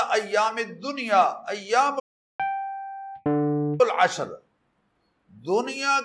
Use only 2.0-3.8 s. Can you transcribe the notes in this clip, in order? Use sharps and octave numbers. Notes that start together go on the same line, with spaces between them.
G5
D3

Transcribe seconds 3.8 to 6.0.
العشر۔ دنیا